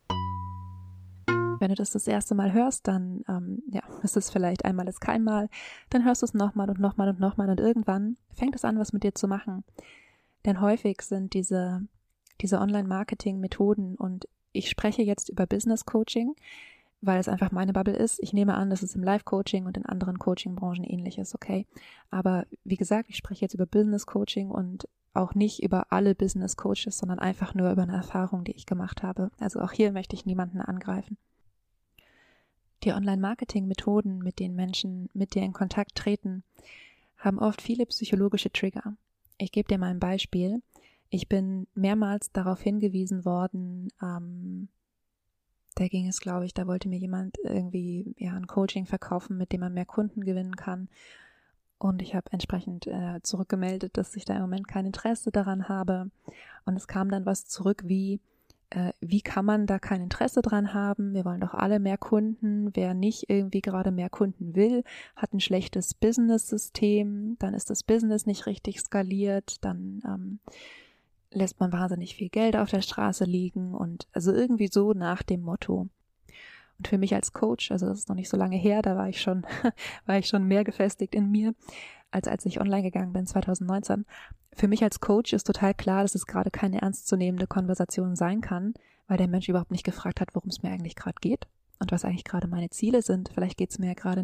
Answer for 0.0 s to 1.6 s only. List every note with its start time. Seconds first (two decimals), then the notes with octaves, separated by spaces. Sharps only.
0.10 F#2 B5
1.28 A#2 F4